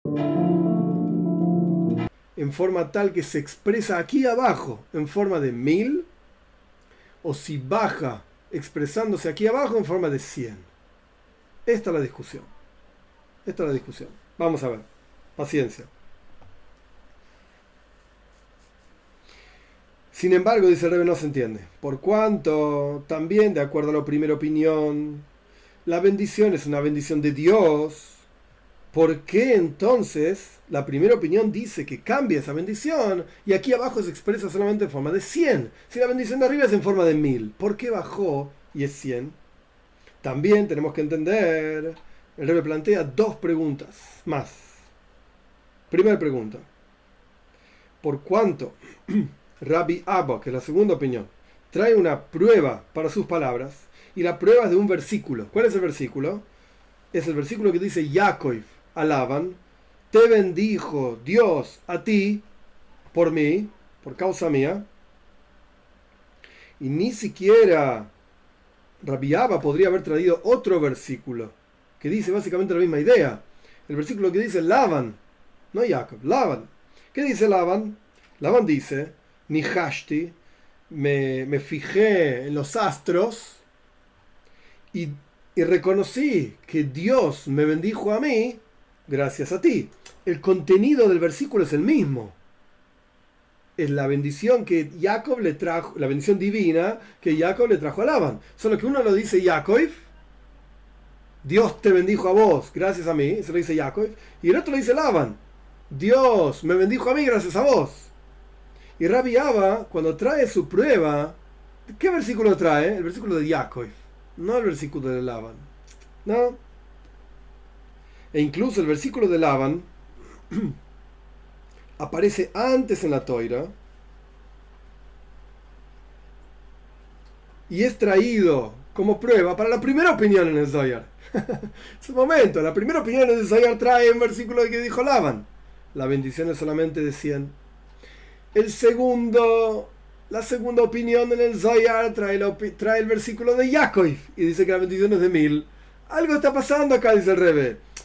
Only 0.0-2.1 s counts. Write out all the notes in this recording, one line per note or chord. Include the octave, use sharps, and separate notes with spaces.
D3
E4
F3
E4
A3
D3
D3
F3
E4
F3
D3
E4
A#2